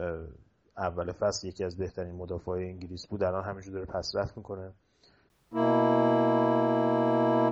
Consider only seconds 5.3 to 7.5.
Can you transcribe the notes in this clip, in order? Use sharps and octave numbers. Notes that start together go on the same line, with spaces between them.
B2 A#3 E4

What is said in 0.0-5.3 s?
اول فصل یکی از بهترین مدافع انگلیس بود الان همینجور داره پس رفت می‌کنه.